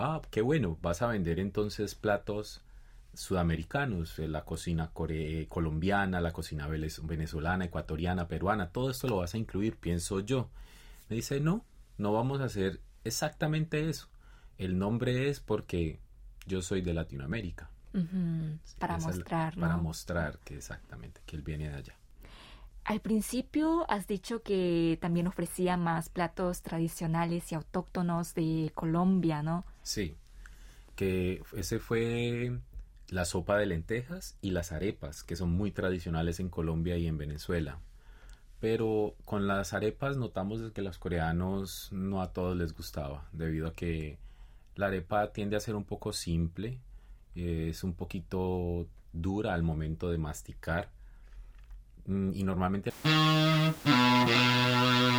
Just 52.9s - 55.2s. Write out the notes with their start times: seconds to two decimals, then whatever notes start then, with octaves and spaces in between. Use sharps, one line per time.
53.05 D#3
53.86 D3
53.91 B2
54.27 A#2
54.35 B2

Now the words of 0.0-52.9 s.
ah, qué bueno, vas a vender entonces platos sudamericanos, eh, la cocina colombiana, la cocina venezolana, ecuatoriana, peruana, todo esto lo vas a incluir, pienso yo. Me dice, no, no vamos a hacer exactamente eso. El nombre es porque yo soy de Latinoamérica. Para mostrar. Para mostrar que exactamente, que él viene de allá. Al principio has dicho que también ofrecía más platos tradicionales y autóctonos de Colombia, ¿no? Sí, que ese fue la sopa de lentejas y las arepas, que son muy tradicionales en Colombia y en Venezuela. Pero con las arepas notamos que los coreanos no a todos les gustaba, debido a que la arepa tiende a ser un poco simple, es un poquito dura al momento de masticar y normalmente